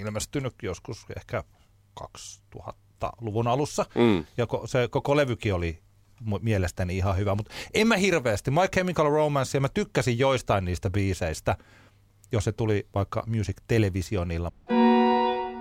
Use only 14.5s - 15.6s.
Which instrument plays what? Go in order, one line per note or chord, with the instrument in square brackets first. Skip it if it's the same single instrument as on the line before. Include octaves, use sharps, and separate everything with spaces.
[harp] A#3 [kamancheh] F#4 A#5 [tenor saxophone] B4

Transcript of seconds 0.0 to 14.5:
ilmestynyt joskus ehkä 2000 luvun alussa. Mm. Ja se koko levykin oli mielestäni ihan hyvä, mutta en mä hirveästi. My Chemical Romance, ja mä tykkäsin joistain niistä biiseistä, jos se tuli vaikka Music Televisionilla,